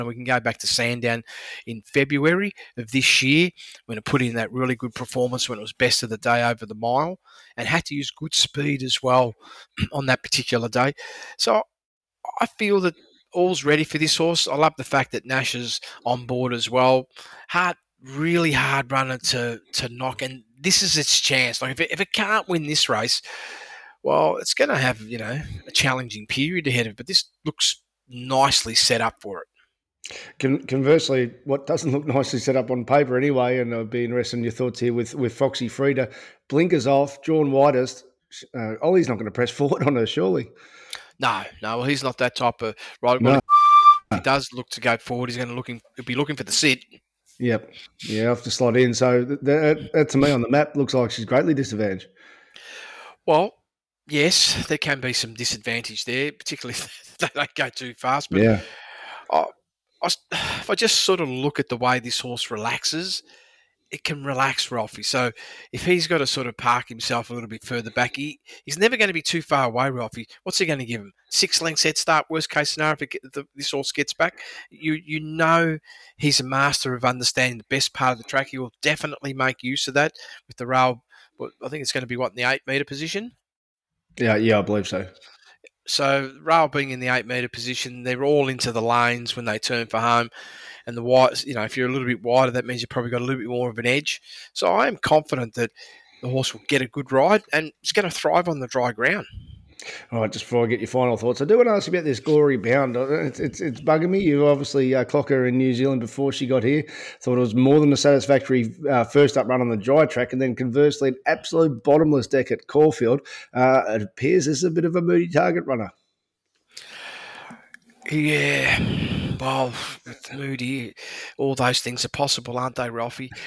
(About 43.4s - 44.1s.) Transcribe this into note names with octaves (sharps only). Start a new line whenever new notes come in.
D6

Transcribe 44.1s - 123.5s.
if he does look to go forward, he's going to looking he'll be looking for the sit. Yep, yeah, have to slot in. So that, that, to me on the map looks like she's greatly disadvantaged. Well, yes, there can be some disadvantage there, particularly if they don't go too fast. But yeah. I, I, if I just sort of look at the way this horse relaxes, it can relax Ralphie. So if he's got to sort of park himself a little bit further back, he, he's never going to be too far away, Ralphie. What's he going to give him? Six lengths head start, worst case scenario, if it, the, this horse gets back. You you know he's a master of understanding the best part of the track. He will definitely make use of that with the rail. But I think it's going to be, what, in the eight metre position? Yeah, yeah, I believe so. So rail being in the eight metre position, they're all into the lanes when they turn for home. And the wide, you know, if you're a little bit wider, that means you've probably got a little bit more of an edge. So I am confident that the horse will get a good ride and it's going to thrive on the dry ground. All right, just before I get your final thoughts, I do want to ask you about this Glory Bound. Uh, it's, it's, it's bugging me. You obviously uh, clocked her in New Zealand before she got here. Thought it was more than a satisfactory uh, first up run on the dry track, and then conversely, an absolute bottomless deck at Caulfield. Uh, it appears this is a bit of a moody target runner. Yeah, well, Moody, all those things are possible, aren't they, Ralphie?